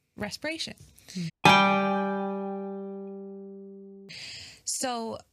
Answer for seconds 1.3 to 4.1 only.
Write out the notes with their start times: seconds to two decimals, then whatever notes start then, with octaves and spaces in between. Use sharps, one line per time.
1.45 G3 G5 G#5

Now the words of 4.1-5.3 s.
So